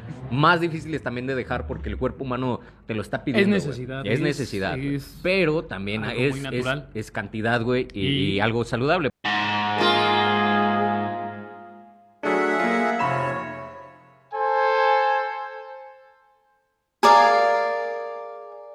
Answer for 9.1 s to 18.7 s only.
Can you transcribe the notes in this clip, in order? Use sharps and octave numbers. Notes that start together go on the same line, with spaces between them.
G#2
A#3 F4 G#4
F#3 A3 D4 G#4 E5 F#5
A#3 F4 F5
F1 C#5 B5 E7
A4 C5 G#5
G#4 A#4 D5 F5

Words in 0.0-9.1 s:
más difíciles también de dejar porque el cuerpo humano te lo está pidiendo. güey. necesidad, Es es- necesidad. es Pero también es, es, es cantidad, güey, y, Y- y algo saludable.